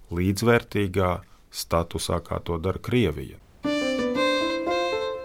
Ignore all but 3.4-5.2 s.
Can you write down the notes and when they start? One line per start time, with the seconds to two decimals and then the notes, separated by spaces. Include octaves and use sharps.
3.64 D4 D5
3.81 C4
3.99 B3
4.15 D4 C5
4.41 E4
4.67 F4 C5
4.92 A4